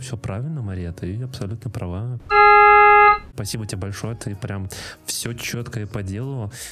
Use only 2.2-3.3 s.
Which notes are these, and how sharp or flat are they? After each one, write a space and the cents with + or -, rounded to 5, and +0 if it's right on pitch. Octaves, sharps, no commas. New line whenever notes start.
G#4 +0 E6 +40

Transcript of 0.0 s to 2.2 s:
все правильно, Мария, ты абсолютно права.